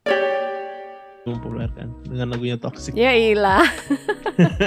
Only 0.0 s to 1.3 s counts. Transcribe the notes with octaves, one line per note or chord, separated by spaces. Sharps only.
G4 C#5 D5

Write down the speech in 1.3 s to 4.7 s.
mempopulerkan dengan lagunya toxic Ya ilah.